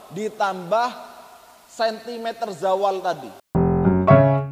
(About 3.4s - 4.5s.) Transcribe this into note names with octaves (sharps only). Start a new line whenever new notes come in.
F1
F#2
C#3 C#4 C#5 E5 C#6